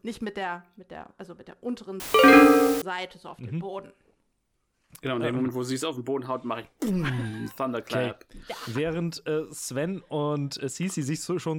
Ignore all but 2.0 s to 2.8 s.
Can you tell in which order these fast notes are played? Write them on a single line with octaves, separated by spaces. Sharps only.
A4 C5 C#4 A#4 D4